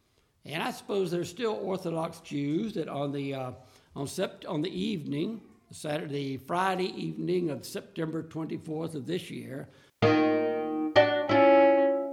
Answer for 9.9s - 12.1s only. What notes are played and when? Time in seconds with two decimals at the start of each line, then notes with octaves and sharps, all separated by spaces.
10.02 D#3 A#3 F4
10.96 D4 F#4 D5
11.29 C#4 E4 F4